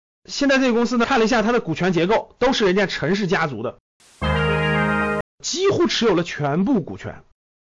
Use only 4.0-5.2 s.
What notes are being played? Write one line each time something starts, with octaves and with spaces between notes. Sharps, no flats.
D#2 D#3 G#3 C5
A#4
G#4
A#4
C5
D#5
D#3 G#3 D#5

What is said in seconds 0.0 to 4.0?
现在这个公司呢，看了一下它的股权结构，都是人家陈氏家族的，